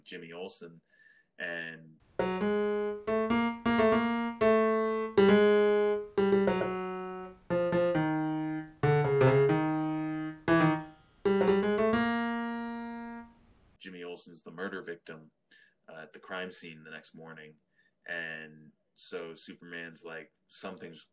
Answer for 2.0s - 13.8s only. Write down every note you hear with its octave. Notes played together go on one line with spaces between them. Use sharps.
F#3
G#3
A3
A#3
A#3
A3
A#3
A3
G3
G#3
G3
G3
F#3
F#3
F3
F3
D#3
D3
C#3
C3
C#3
D#3
E3
D#3
G3
F#3
G3
G#3
A3
A#3